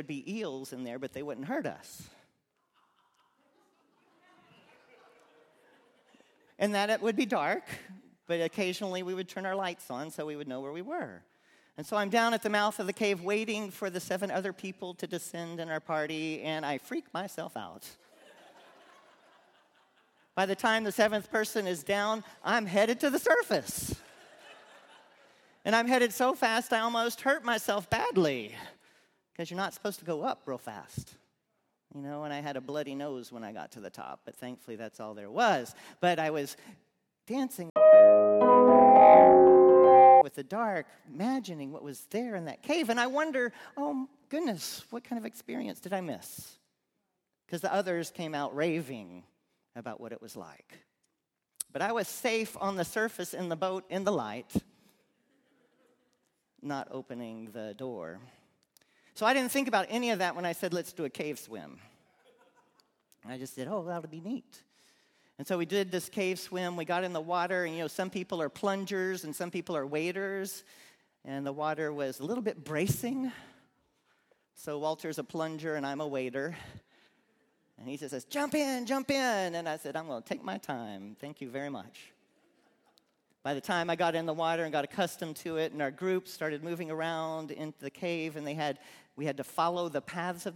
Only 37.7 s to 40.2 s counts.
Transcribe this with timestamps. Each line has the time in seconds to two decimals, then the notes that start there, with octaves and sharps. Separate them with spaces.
37.76 D#5
37.93 G#2
38.41 B3
38.67 C3
38.95 G#3
39.12 F#2
39.47 C5
39.68 C5
39.83 G5